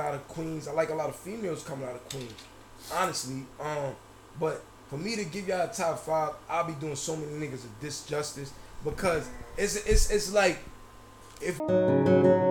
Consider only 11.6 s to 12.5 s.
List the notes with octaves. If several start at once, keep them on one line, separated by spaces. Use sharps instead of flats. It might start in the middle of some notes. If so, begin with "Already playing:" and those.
Already playing: D#4
F#3
C#3
F#3
F#3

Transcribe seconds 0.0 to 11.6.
out of Queens. I like a lot of females coming out of Queens. Honestly, um, but for me to give y'all a top five, I'll be doing so many niggas a disjustice because it's it's it's like if